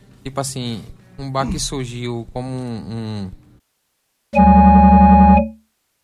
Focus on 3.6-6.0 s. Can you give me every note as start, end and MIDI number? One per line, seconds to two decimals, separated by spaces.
4.35 5.36 38
4.35 5.36 54
4.35 5.36 55
4.35 5.36 80